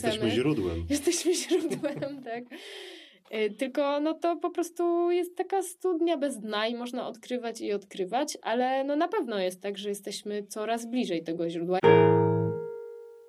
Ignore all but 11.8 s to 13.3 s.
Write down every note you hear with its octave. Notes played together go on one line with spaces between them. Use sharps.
A2 E3 G#4 A#4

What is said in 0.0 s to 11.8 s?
Jesteśmy źródłem. Jesteśmy źródłem, tak. Y, tylko no to po prostu jest taka studnia bez dna i można odkrywać i odkrywać, ale no na pewno jest tak, że jesteśmy coraz bliżej tego źródła.